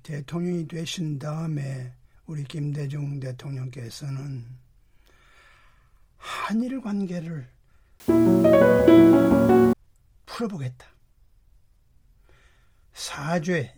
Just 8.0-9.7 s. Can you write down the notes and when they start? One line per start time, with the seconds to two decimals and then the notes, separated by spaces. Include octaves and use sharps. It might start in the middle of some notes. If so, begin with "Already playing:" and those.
8.08 A#2 E4
8.26 F#3
8.43 F#3 D#5
8.53 C#5
8.61 A#2 B4
8.79 A#2
8.88 E4
8.96 F#3
9.13 F#3 C#4
9.31 A#2 C#4
9.48 A#2 F#4